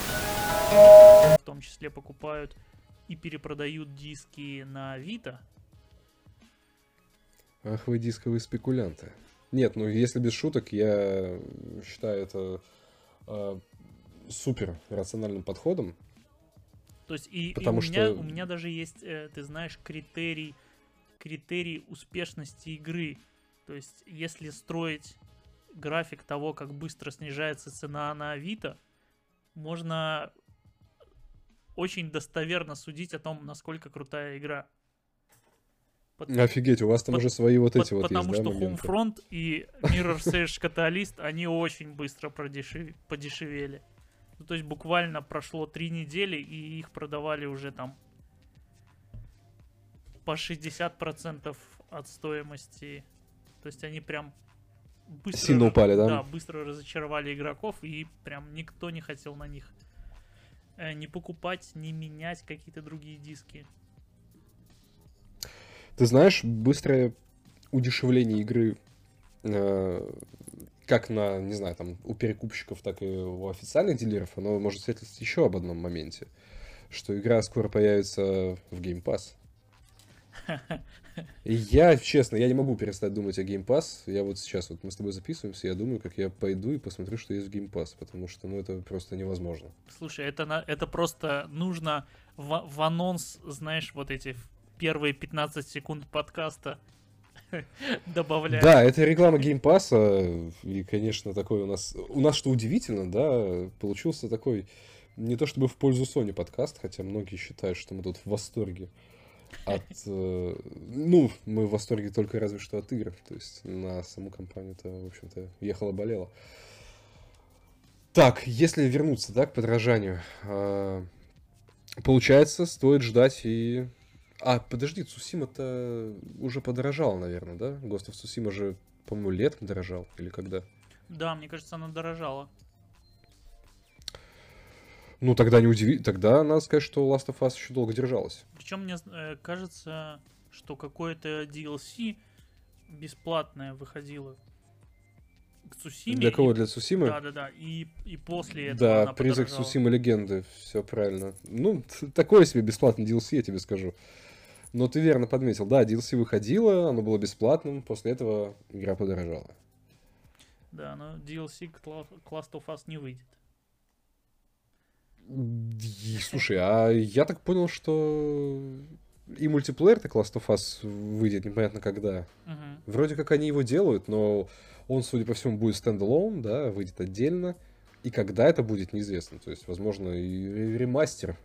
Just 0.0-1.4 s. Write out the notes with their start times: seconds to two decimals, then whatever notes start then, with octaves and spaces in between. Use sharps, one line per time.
0.08 F#5
0.22 G#4
0.37 F#5
0.49 E4
0.71 G#3
0.84 B3
1.00 E4
1.23 D#3